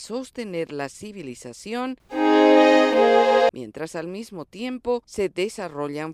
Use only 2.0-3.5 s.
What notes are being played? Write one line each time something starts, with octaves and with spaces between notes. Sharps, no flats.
C4 D#4 G#4
D#5
A#3 G#4 C5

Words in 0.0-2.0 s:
sostener la civilización